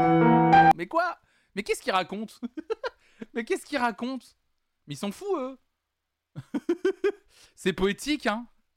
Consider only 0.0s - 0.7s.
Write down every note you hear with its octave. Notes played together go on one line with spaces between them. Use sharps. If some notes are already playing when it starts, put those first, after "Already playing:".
Already playing: E3 F#5
A#3
G5